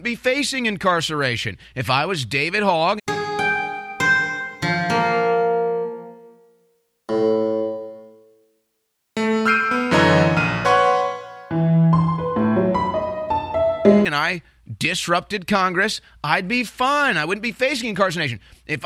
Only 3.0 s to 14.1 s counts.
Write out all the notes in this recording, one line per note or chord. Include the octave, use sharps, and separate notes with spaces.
G#4
G5
C5
F3
A#3
A2
A3
E6 F6 G6 C7 D7 D#7
B3
F#2 D3 E3 C#5 D#5 A#5
A#1 F6 D#7
B4 C#5 F#5 C6 C#6
E3
C6
B4
A2
F#3
B5
D#5
A5
E5
G#3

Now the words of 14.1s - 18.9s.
and I disrupted Congress, I'd be fine. I wouldn't be facing incarceration. If